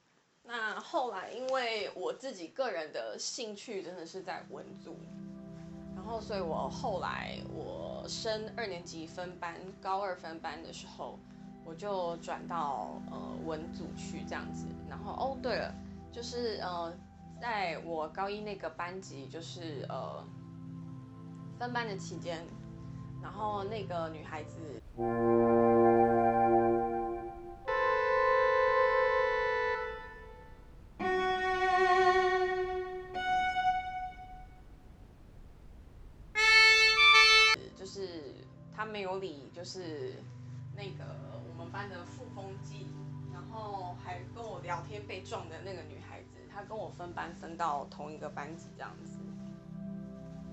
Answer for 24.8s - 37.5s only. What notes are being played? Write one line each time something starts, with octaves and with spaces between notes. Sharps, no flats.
A#2 F4 G5
A4 B4 C5
F#4
F#5
A4
D6
A4